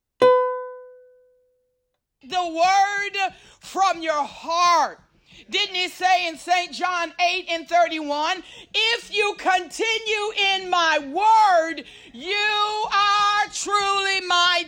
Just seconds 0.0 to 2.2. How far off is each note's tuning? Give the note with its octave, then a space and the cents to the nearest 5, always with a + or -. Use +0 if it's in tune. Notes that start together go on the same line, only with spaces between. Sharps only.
B4 +30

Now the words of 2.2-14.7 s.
the word from your heart, didn't he say in St. John 8 and 31, if you continue in my word, you are truly my